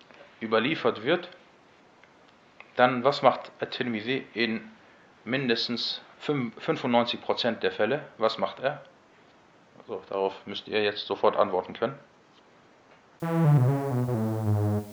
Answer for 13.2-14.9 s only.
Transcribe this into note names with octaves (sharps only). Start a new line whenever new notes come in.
E3
D3
B2
C#3
B2
B2
A2
G#2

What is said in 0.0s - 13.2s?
überliefert wird, dann was macht At-Tirmidhi in mindestens 95% der Fälle? Was macht er? Also darauf müsst ihr jetzt sofort antworten können.